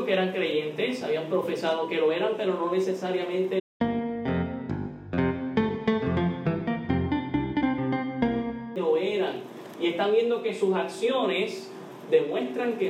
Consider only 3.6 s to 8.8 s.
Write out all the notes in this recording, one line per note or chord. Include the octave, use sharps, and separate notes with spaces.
G1 A#3
F2 C3
G1
F2
C3
G1 A3
A3
F2 C3
F3
G1 E3
A#3
F2 C3 C4
D4
C2 D4
D4
C4
C3
C4
C2 A#3